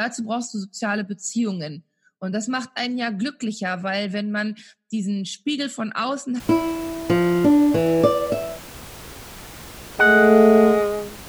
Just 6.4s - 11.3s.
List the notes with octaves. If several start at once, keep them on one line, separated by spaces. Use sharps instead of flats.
E4
F3
D4
E3
D5
E5
G#3 A3 F#5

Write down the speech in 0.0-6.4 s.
dazu brauchst du soziale Beziehungen. Und das macht einen ja glücklicher, weil wenn man diesen Spiegel von außen